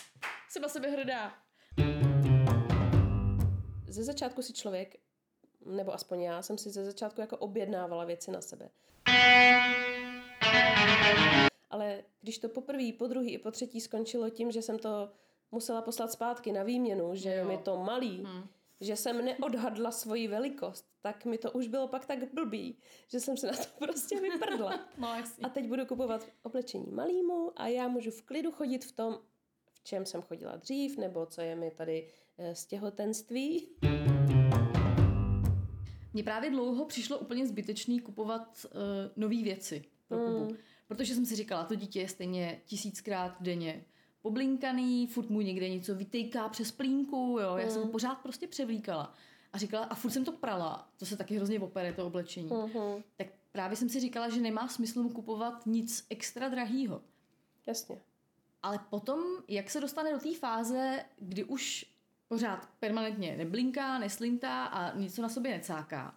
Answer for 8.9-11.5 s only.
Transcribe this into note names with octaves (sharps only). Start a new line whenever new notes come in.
B3
A3
B3
G#3
A3
G#3
D#3
C#3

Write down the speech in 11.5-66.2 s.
Ale když to poprvé, po druhý i po třetí skončilo tím, že jsem to musela poslat zpátky na výměnu, že Jo. mi to malý, hmm. že jsem neodhadla svoji velikost, tak mi to už bylo pak tak blbý, že jsem se na to prostě vyprdla. No. A teď budu kupovat oblečení malýmu a já můžu v klidu chodit v tom, v čem jsem chodila dřív, nebo co je mi tady eh, z těhotenství. Mně právě dlouho přišlo úplně zbytečný kupovat uh, nové věci pro Kubu. Protože jsem si říkala, to dítě je stejně tisíckrát denně poblinkaný, furt mu někde něco vytejká přes plínku, jo. Já jsem ho pořád prostě převlíkala. A říkala, a furt jsem to prala, to se taky hrozně opere, to oblečení. Tak právě jsem si říkala, že nemá smysl mu kupovat nic extra drahýho. Jasně. Ale potom, jak se dostane do té fáze, kdy už pořád permanentně neblinká, neslintá a nic na sobě necáká